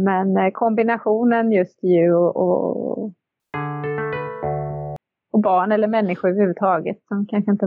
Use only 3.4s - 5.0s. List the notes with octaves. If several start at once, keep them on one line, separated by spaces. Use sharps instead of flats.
D3 G#4
A4
A3
B4
D2